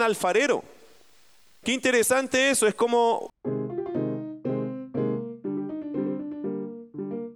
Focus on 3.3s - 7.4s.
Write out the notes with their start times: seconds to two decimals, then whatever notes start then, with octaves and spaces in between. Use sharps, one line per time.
3.45 C3 D#3 G#3 G#4
3.70 F4
3.78 G4
3.86 F4
3.95 C3 D#3 G#3 D#4
4.45 C3 D#3 G#3 C4
4.94 C3 D#3 G#3 A#3
5.44 D3 G3 D4
5.57 G4
5.69 D#4
5.81 D4
5.94 D3 G3 C4
6.06 C4
6.19 D4
6.31 D4
6.44 D3 G3 A#3
6.94 D3 G3
7.11 A#3